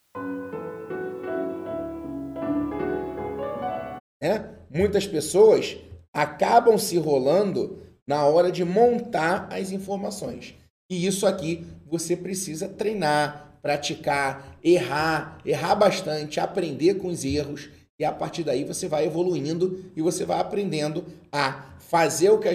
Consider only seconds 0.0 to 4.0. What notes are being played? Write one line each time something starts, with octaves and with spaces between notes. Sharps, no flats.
F#2 B4
E3 A4
E3 F#4
F#4
F#2 E4
D2 E4
C#3
E4
D2 D4
G#4
E3 F#4
C#2 G#4
C#5
D5
B2
F#5
E5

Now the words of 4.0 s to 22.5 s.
Né? Muitas pessoas acabam se rolando na hora de montar as informações. E isso aqui você precisa treinar, praticar, errar, errar bastante, aprender com os erros e a partir daí você vai evoluindo e você vai aprendendo a fazer o que a